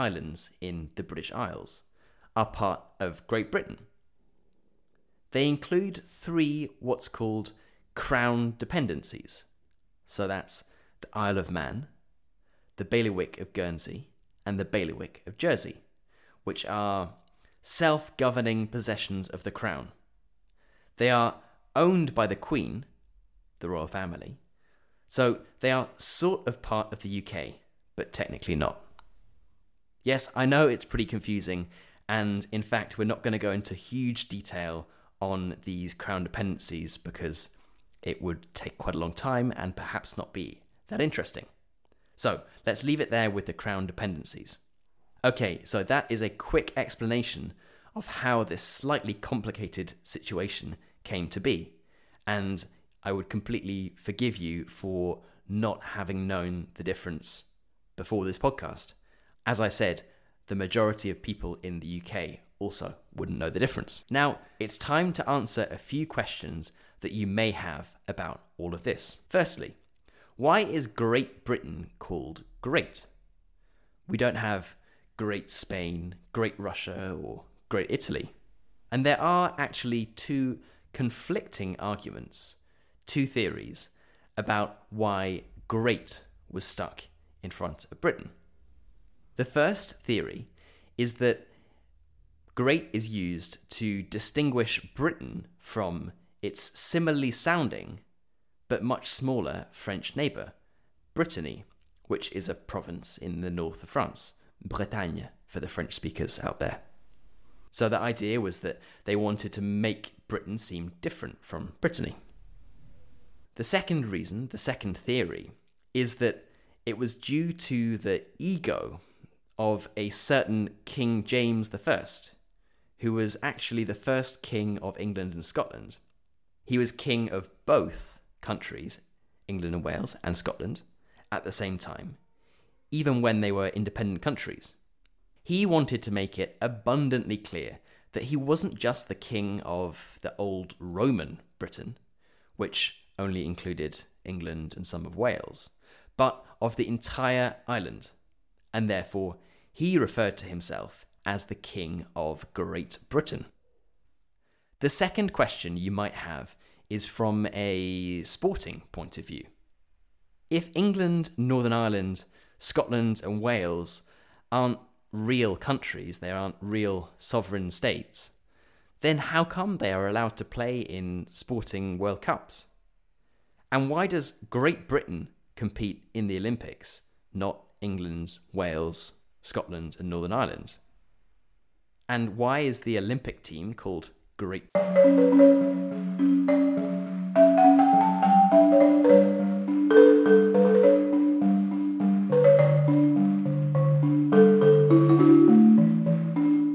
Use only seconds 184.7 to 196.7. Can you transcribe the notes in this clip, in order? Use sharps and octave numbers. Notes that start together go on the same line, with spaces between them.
F#3 D5
C#5
C#4
B4
C#4
C#5
F#3
F#3
C#4
C#4 D5
F#3
F#3
C#4 E5
F#5
C#4
G5
F#3
A5
G3 G5
D4 E5
C#5
D4 D5
B4
G3 C#5
G3
D4
A4
D4 B4
G3 A4
G3 B4
A4
B4
D4 C#5
D4
G3
D4
G3
D3 B4
C#5
D3 D5
D4
G3
D3
D3
D4
G3 A4
D3 A4
D3 E4
E4
D4 F#4
A3
E3
E3
D4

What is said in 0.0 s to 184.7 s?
islands in the British Isles are part of Great Britain. They include three what's called crown dependencies. So that's the Isle of Man, the Bailiwick of Guernsey, and the Bailiwick of Jersey which are self governing possessions of the crown. They are owned by the Queen, the royal family, so they are sort of part of the UK, but technically not. Yes, I know it's pretty confusing, and in fact, we're not going to go into huge detail on these crown dependencies because it would take quite a long time and perhaps not be that interesting. So let's leave it there with the crown dependencies. Okay, so that is a quick explanation of how this slightly complicated situation came to be. And I would completely forgive you for not having known the difference before this podcast. As I said, the majority of people in the UK also wouldn't know the difference. Now, it's time to answer a few questions that you may have about all of this. Firstly, why is Great Britain called great? We don't have Great Spain, Great Russia, or Great Italy. And there are actually two conflicting arguments, two theories about why great was stuck in front of Britain. The first theory is that great is used to distinguish Britain from its similarly sounding but much smaller French neighbour, Brittany, which is a province in the north of France, Bretagne for the French speakers out there. So the idea was that they wanted to make Britain seem different from Brittany. The second reason, the second theory, is that it was due to the ego of a certain King James I, who was actually the first king of England and Scotland. He was king of both countries, England and Wales and Scotland, at the same time, even when they were independent countries. He wanted to make it abundantly clear that he wasn't just the king of the old Roman Britain, which only included England and some of Wales, but of the entire island, and therefore he referred to himself as the King of Great Britain. The second question you might have is from a sporting point of view. If England, Northern Ireland, Scotland, and Wales aren't real countries, they aren't real sovereign states, then how come they are allowed to play in sporting World Cups? And why does Great Britain compete in the Olympics, not England, Wales, Scotland, and Northern Ireland? And why is the Olympic team called Great